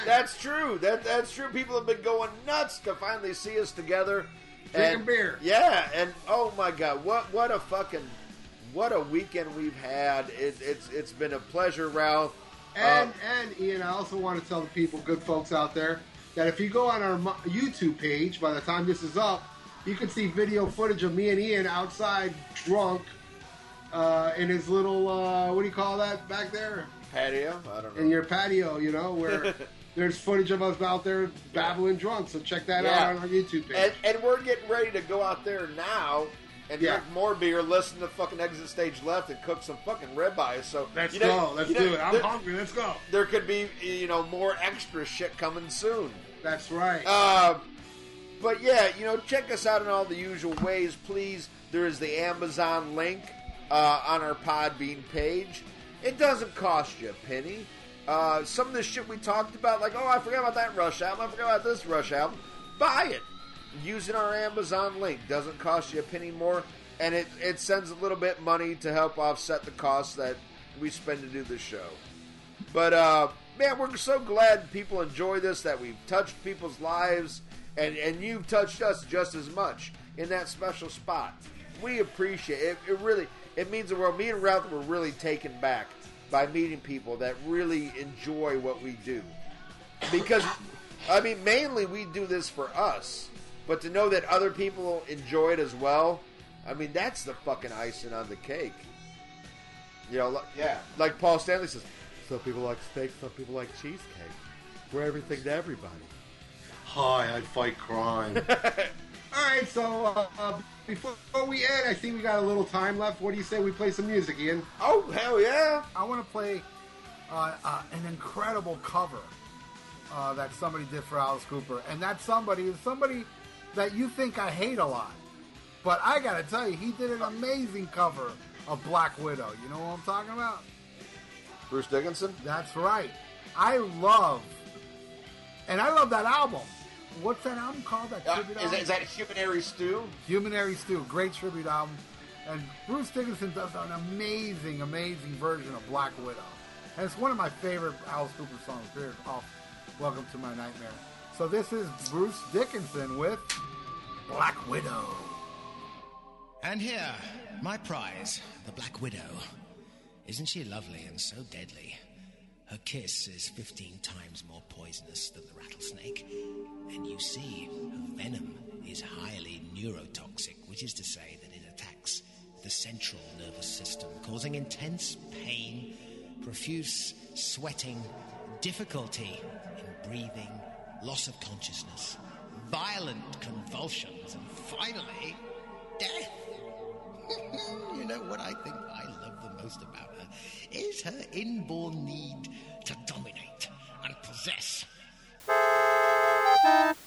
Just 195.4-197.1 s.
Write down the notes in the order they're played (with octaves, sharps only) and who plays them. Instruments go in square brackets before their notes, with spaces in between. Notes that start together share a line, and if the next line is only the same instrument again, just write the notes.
[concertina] G#4 A4 C5 [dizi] E5
[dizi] G5
[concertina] D#4 E4 A5